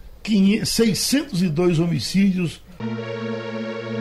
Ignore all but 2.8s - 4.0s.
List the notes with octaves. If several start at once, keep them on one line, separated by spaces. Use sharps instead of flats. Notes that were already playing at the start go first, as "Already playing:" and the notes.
Already playing: A#2 A3 A#4
C#5
A#4
A#4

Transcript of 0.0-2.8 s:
602 homicídios